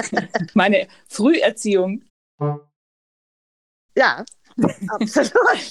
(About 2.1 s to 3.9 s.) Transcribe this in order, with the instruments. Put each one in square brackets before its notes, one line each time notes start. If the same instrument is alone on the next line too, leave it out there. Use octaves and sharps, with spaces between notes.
[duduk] D3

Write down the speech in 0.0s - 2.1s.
Meine Früherziehung.